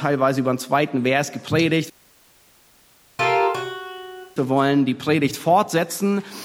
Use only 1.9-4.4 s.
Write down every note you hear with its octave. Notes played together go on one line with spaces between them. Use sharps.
F4 G4 A4 A#4
F#4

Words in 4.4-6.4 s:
Wir wollen die Predigt fortsetzen